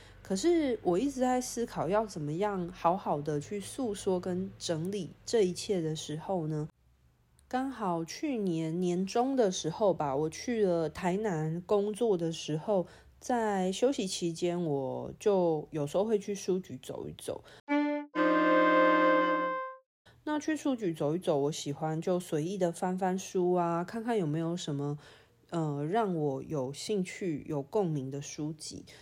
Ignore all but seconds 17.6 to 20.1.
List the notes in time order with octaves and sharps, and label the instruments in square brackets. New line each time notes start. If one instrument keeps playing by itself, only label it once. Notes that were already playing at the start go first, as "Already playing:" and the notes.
[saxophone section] D4
[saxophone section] F3 D4 D#4 [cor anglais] C5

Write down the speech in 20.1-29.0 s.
那去书局走一走，我喜欢就随意的翻翻书啊，看看有没有什么呃让我有兴趣、有共鸣的书籍。